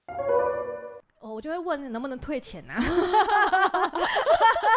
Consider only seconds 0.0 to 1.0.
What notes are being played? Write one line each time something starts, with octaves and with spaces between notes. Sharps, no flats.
F5
C#5
B4
D5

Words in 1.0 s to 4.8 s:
哦，我就会问你能不能退钱啊？啊，